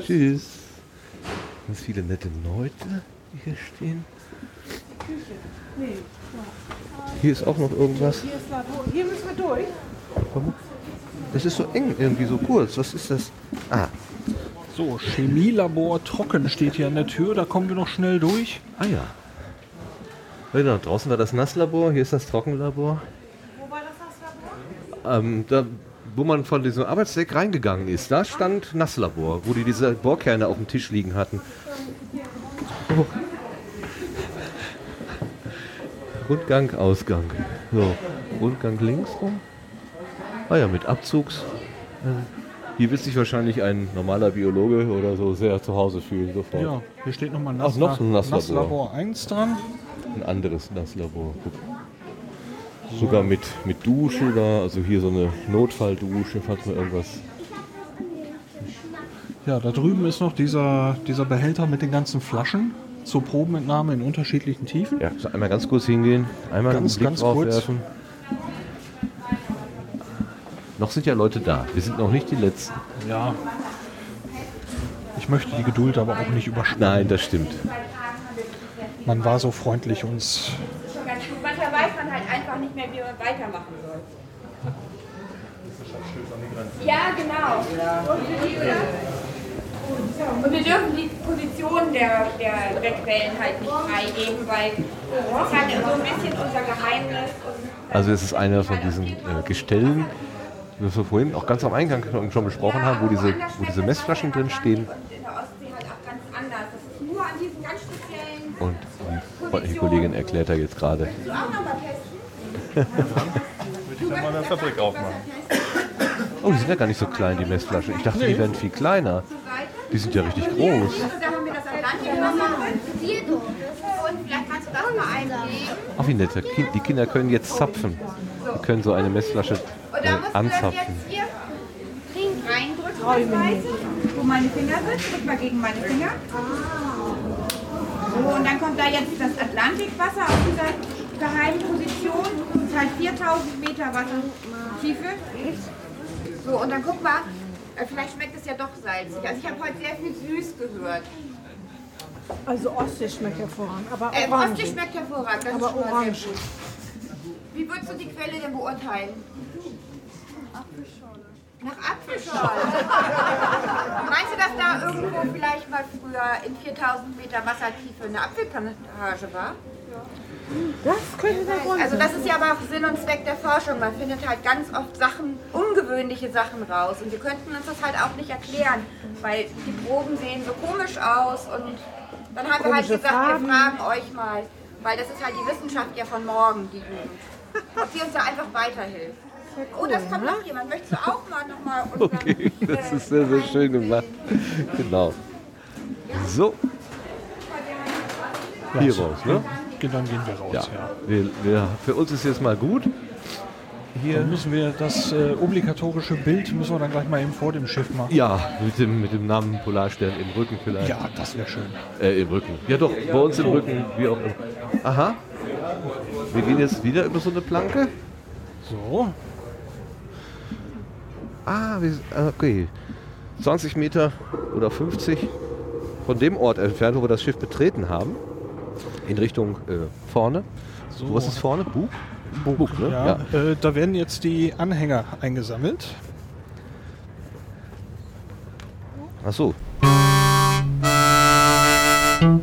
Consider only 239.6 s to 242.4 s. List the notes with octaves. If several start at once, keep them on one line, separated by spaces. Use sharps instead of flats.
C#3 G3 C#6
D3 E5
E3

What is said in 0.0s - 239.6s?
tschüss. Ganz viele nette Leute, die hier stehen. Hier ist auch noch irgendwas. Hier, ist Labor. Hier müssen wir durch. Das ist so eng, irgendwie so kurz. Was ist das? Ah, So, Chemielabor trocken steht hier an der Tür. Da kommen wir noch schnell durch. ah ja. Genau, draußen war das Nasslabor, hier ist das Trockenlabor. Wo war das das Labor? Ähm, da, wo man von diesem Arbeitsdeck reingegangen ist, da stand Nasslabor, wo die diese Bohrkerne auf dem Tisch liegen hatten. Oh. Rundgang, Ausgang. So, Rundgang links rum. Ah ja, mit Abzugs. Hier wird sich wahrscheinlich ein normaler Biologe oder so sehr zu Hause fühlen sofort. Ja, hier steht nochmal Ach, noch so ein Nasslabor. Nasslabor 1 dran. ein anderes Nasslabor. Guck. Sogar mit, mit Dusche da, also hier so eine Notfalldusche, falls mal irgendwas. Ja, da drüben ist noch dieser, dieser Behälter mit den ganzen Flaschen zur Probenentnahme in unterschiedlichen Tiefen. Ja, so einmal ganz kurz hingehen, einmal Ganz, einen Blick ganz drauf kurz. werfen. Noch sind ja Leute da. Wir sind noch nicht die Letzten. Ja. Ich möchte die Geduld aber auch nicht überschreiten. Nein, das stimmt. Man war so freundlich, uns Manchmal weiß man halt einfach nicht mehr, wie man weitermachen soll. Ja, genau. Und wir, und wir dürfen die Position der, der Wegwellen halt nicht freigeben, weil das ist halt so ein bisschen unser Geheimnis. Und Also es ist einer von diesen äh, Gestellen, die wir vorhin auch ganz am Eingang schon besprochen haben, wo diese, wo diese Messflaschen drin stehen. in der Ostsee halt auch ganz anders. Das ist nur an diesen ganz speziellen. Und die Kollegin erklärt da jetzt gerade. Testen? Würde ich dann mal in der Fabrik aufmachen. Oh, die sind ja gar nicht so klein, die Messflaschen. Ich dachte, die wären viel kleiner. Die sind ja richtig groß. Da haben wir das Atlantikwasser drin. Und vielleicht kannst du das mal eingeben. Ach, wie nett. Die Kinder können jetzt zapfen. Die können so eine Messflasche Und äh, da musst du dann anzapfen. jetzt hier reindrücken, das Weiße, wo meine Finger sind. Drück mal gegen meine Finger. So, und dann kommt da jetzt das Atlantikwasser aus dieser geheimen Position. Das ist halt 4000 Meter Wassertiefe. So, und dann guck mal, äh, vielleicht schmeckt es ja doch salzig. Also ich habe heute sehr viel süß gehört. Also Ostsee schmeckt hervorragend, aber Äh, orange. Ostsee schmeckt hervorragend, das Aber ist schon orange. sehr gut. Wie würdest du die Quelle denn beurteilen? Nach Apfelschorle. Meinst du, dass da irgendwo vielleicht mal früher in 4000 Meter Wassertiefe eine Apfelplantage war? Das könnte der Grund Also das ist ja aber auch Sinn und Zweck der Forschung. Man findet halt ganz oft Sachen, ungewöhnliche Sachen raus. Und wir könnten uns das halt auch nicht erklären, weil die Proben sehen so komisch aus. Und dann haben wir halt gesagt, Farben. wir fragen euch mal, weil das ist halt die Wissenschaft ja von morgen, die Jugend. Ob sie uns da einfach weiterhilft. oh, das kommt noch jemand. Möchtest du auch mal nochmal unseren... Okay, das ist sehr, sehr schön gemacht. Genau. So. Hier raus, ne? Dann gehen wir raus, Ja. ja. Wir, wir, für uns ist jetzt mal gut. Hier. Dann müssen wir das äh, obligatorische Bild müssen wir dann gleich mal eben vor dem Schiff machen. Ja, mit dem, mit dem Namen Polarstern im Rücken vielleicht. Ja, das wäre schön. Äh, im Rücken. Ja doch, bei uns im Rücken, wie auch immer. Aha. Wir gehen jetzt wieder über so eine Planke. So. Ah, wir, okay. 20 Meter oder 50 von dem Ort entfernt, wo wir das Schiff betreten haben. In Richtung äh, vorne. So. Wo ist es vorne? Bug? Bug, ne? ja. Äh, da werden jetzt die Anhänger eingesammelt. Achso,